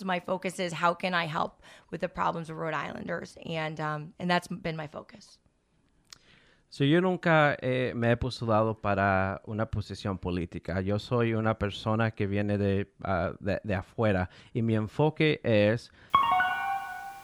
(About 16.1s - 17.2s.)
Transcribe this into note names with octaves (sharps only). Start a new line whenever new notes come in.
C#6
A#5
F#5
F#6
G5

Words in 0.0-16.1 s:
My focus is how can I help with the problems of Rhode Islanders, and um, and that's been my focus. So, yo nunca eh, me he postulado para una posición política. Yo soy una persona que viene de, uh, de, afuera y mi enfoque es